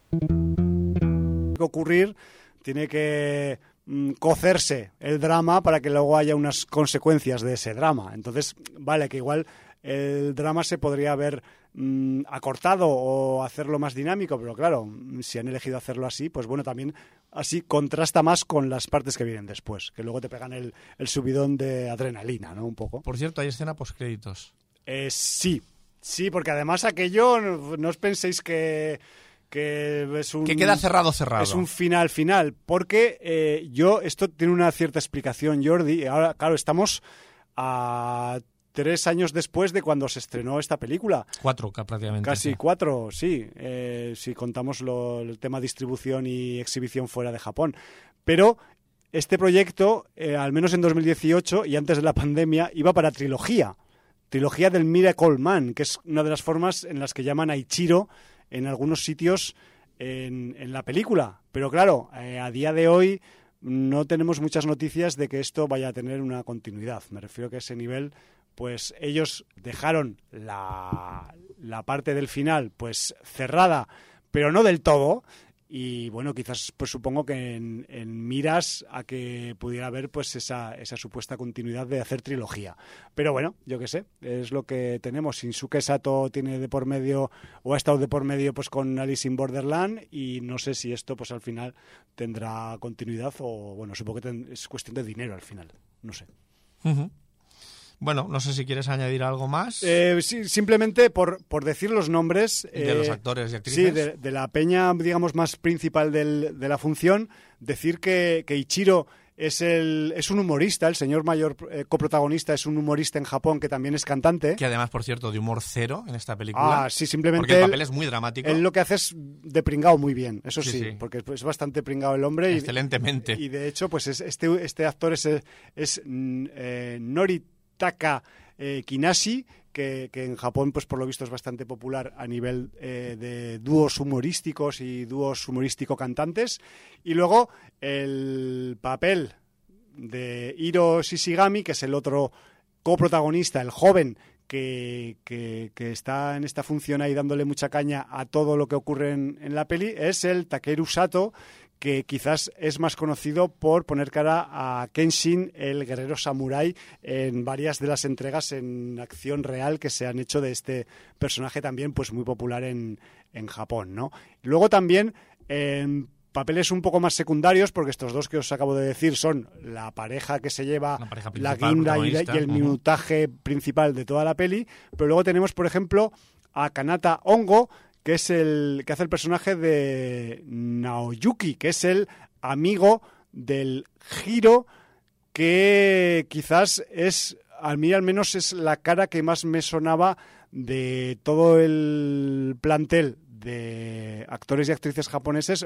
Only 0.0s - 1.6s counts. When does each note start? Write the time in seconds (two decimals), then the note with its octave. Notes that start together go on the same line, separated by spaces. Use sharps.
0.13 E3
0.22 D#3
0.29 E2 E3
0.57 F2 F3
0.96 F3
1.01 E2 E3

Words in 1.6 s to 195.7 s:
que ocurrir, tiene que mm, cocerse el drama para que luego haya unas consecuencias de ese drama. Entonces, vale, que igual el drama se podría haber mm, acortado o hacerlo más dinámico, pero claro, si han elegido hacerlo así, pues bueno, también así contrasta más con las partes que vienen después, que luego te pegan el, el subidón de adrenalina, ¿no? Un poco. Por cierto, hay escena post-créditos. Eh, sí, sí, porque además aquello, no, no os penséis que, que es un... Que queda cerrado, cerrado. Es un final final, porque eh, yo, esto tiene una cierta explicación, Jordi. Ahora, claro, estamos a tres años después de cuando se estrenó esta película. Cuatro, ca- prácticamente. Casi sí. cuatro, sí, eh, si contamos lo- el tema distribución y exhibición fuera de Japón. Pero este proyecto, eh, al menos en 2018 y antes de la pandemia, iba para trilogía. Trilogía del Miracle Man, que es una de las formas en las que llaman a Ichiro en algunos sitios en, en la película. Pero claro, eh, a día de hoy no tenemos muchas noticias de que esto vaya a tener una continuidad. Me refiero que a ese nivel, pues ellos dejaron la, la parte del final pues cerrada, pero no del todo. Y bueno, quizás pues supongo que en, miras a que pudiera haber pues esa, esa supuesta continuidad de hacer trilogía. Pero bueno, yo qué sé, es lo que tenemos. Shinsuke Sato tiene de por medio, o ha estado de por medio pues con Alice in Borderland, y no sé si esto pues al final tendrá continuidad o bueno, supongo que ten- es cuestión de dinero al final. No sé. Bueno, no sé si quieres añadir algo más. Eh, sí, simplemente por, por decir los nombres. De eh, los actores y actrices. Sí, de, de la peña, digamos, más principal del- de la función, decir que, que Ichiro es, el, es un humorista, el señor mayor eh, coprotagonista es un humorista en Japón que también es cantante. Que además, por cierto, de humor cero en esta película. Ah, sí, simplemente Porque el él- papel es muy dramático. Él lo que hace es de pringao muy bien, eso Sí, sí, sí. porque es bastante pringao el hombre. Excelentemente. Y, de hecho, pues es- este, este actor es, es mm, eh, Noritaka eh, Kinashi, que, en Japón, pues por lo visto es bastante popular a nivel eh, de dúos humorísticos y dúos humorístico-cantantes. Y luego el papel de Hiro Shishigami, que es el otro coprotagonista, el joven que, que- que está en esta función ahí dándole mucha caña a todo lo que ocurre en, en la peli, es el Takeru Sato, que quizás es más conocido por poner cara a Kenshin, el guerrero samurái, en varias de las entregas en acción real que se han hecho de este personaje también pues muy popular en, en Japón, ¿no? Luego también en papeles un poco más secundarios, porque estos dos que os acabo de decir son la pareja que se lleva La la guinda y, la- y el minutaje principal de toda la peli, pero luego tenemos, por ejemplo, a Kanata Ongo, que es el que hace el personaje de Naoyuki, que es el amigo del Giro, que quizás es, a mí al menos es la cara que más me sonaba de todo el plantel de actores y actrices japoneses,